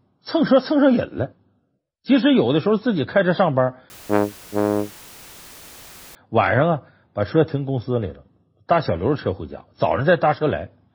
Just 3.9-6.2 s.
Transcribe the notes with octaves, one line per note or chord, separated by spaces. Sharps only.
G#2
G#2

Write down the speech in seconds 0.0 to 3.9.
蹭车蹭上瘾了。即使有的时候自己开车上班，